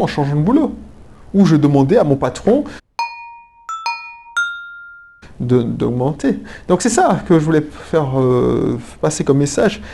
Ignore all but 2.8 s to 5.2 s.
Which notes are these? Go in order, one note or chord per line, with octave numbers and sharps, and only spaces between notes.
A#5
E6
A#5
F6